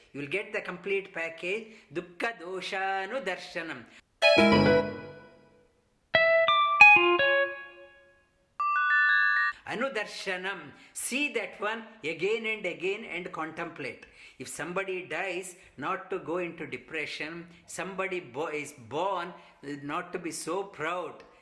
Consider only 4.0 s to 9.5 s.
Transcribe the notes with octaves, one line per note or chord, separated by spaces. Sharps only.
D5 E5 G#5 D#7
G#3 E4 A#4
G1 B5
B4
E5
D6
G#5
F4
C#5
D6
F#6
A6
G#6
G#6
A#6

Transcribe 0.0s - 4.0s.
You will get the complete package. Dukkha dosha anudarshanam.